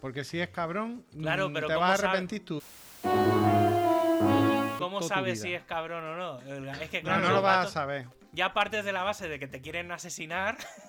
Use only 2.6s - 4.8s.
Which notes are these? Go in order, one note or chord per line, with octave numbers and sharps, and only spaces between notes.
G2 F#4
G#2
A2
G#2
F4
E4
G#2
A2 C#4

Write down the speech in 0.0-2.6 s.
Porque si es cabrón, Claro, mm, pero te ¿cómo, vas a sabe- arrepentir tú.